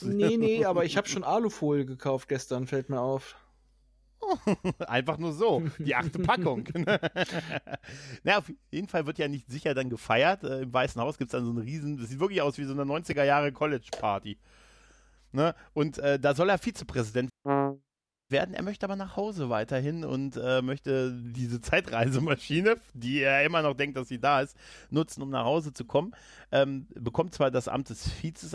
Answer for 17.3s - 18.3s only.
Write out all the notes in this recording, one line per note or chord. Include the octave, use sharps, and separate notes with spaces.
C#3